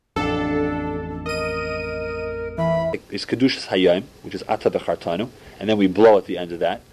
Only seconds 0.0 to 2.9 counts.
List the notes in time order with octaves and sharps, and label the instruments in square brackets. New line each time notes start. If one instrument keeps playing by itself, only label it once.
[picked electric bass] A1 F2 [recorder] D4 [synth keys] A4
[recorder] A#4 [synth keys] D#5 D#7
[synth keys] E3 [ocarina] E5 [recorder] B5